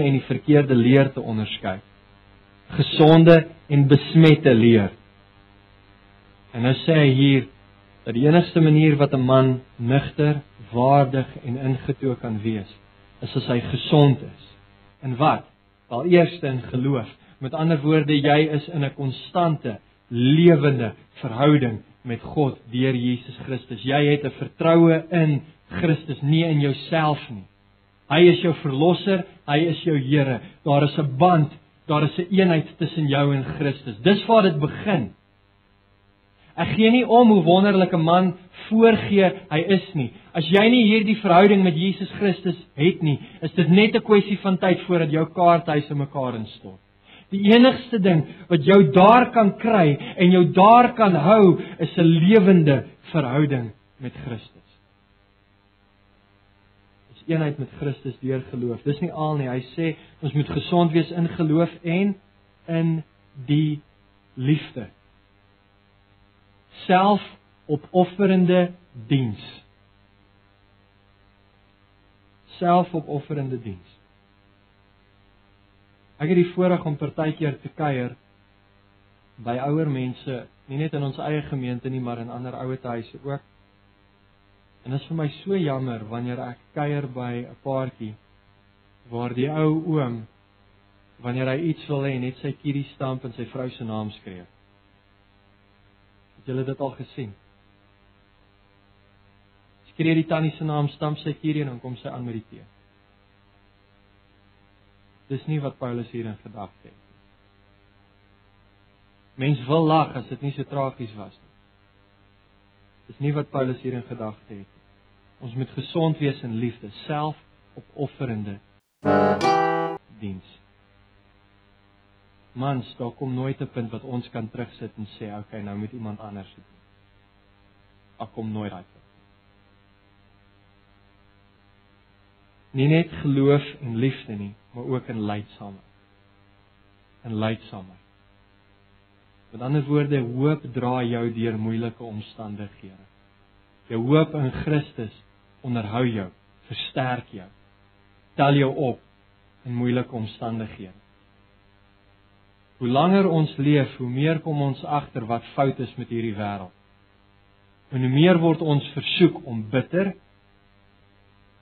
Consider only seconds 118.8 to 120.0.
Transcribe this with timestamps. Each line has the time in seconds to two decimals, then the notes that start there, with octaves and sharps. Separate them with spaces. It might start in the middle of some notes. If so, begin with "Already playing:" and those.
119.05 G2 D3 G#3
119.41 E3 G4 D6